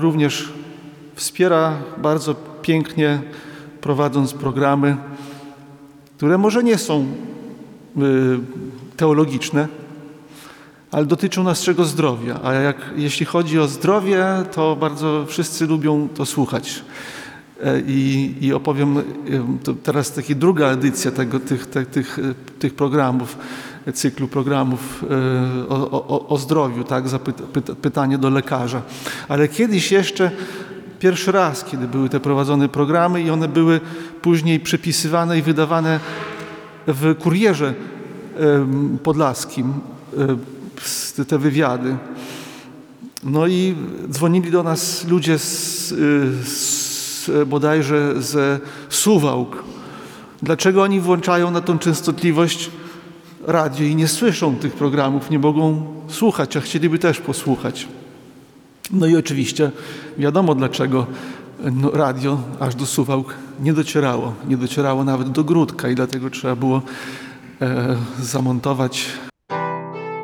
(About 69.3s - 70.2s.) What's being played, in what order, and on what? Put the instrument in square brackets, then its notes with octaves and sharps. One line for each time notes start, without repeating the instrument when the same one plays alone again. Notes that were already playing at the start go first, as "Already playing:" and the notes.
[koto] C3 E3 G3 [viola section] B4
[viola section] A4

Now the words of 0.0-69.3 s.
również wspiera bardzo pięknie, prowadząc programy, które może nie są y, teologiczne, ale dotyczą naszego zdrowia. A jak, jeśli chodzi o zdrowie, to bardzo wszyscy lubią to słuchać. E, I, i opowiem teraz taka druga edycja tego, tych, tych, tych, tych programów, cyklu programów e, o, o, o zdrowiu, tak, Zapyta, pytanie do lekarza. Ale kiedyś jeszcze pierwszy raz, kiedy były te prowadzone programy i one były później przepisywane i wydawane w kurierze podlaskim, te wywiady. No i dzwonili do nas ludzie z, z bodajże ze Suwałk. Dlaczego oni włączają na tą częstotliwość radio i nie słyszą tych programów, nie mogą słuchać, a chcieliby też posłuchać. No i oczywiście wiadomo dlaczego no, radio aż do Suwałk nie docierało. Nie docierało nawet do Gródka i dlatego trzeba było e, zamontować